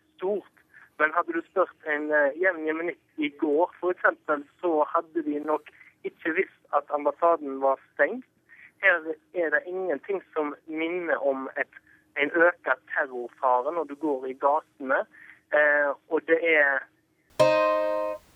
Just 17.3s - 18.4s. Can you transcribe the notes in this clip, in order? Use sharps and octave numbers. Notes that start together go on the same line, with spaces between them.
D#4 C5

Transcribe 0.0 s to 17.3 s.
stort. Men hadde du spurt en uh, jemenitt i går f.eks., så hadde de nok ikke visst at ambassaden var stengt. Her er det ingenting som minner om et, en økt terrorfare når du går i gatene. Eh, og det er,